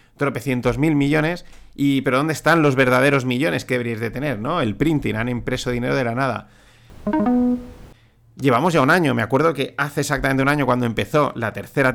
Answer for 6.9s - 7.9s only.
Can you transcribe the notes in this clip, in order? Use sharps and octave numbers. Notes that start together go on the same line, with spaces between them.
G#3
D#4
G#3
B3